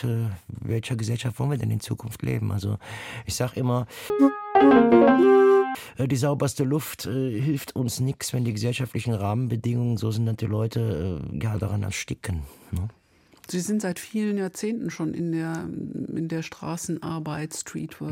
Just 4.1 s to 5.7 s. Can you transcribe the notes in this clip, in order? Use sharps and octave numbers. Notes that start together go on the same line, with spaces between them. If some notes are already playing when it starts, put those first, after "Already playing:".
Already playing: G#4
C#4
G4
C#4 G#4
C4
A#3
A#3 F4
C#4
C4
F4
G4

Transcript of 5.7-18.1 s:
äh, die sauberste Luft äh, hilft uns nichts, wenn die gesellschaftlichen Rahmenbedingungen so sind, dass die Leute ja daran ersticken. Ne? Sie sind seit vielen Jahrzehnten schon in der, in der Straßenarbeit, Streetwork.